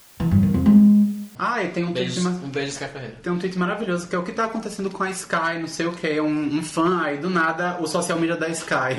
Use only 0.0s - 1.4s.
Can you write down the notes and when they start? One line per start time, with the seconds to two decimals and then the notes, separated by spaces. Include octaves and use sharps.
0.20 E3
0.31 G2
0.43 D#3
0.54 F2
0.66 G#3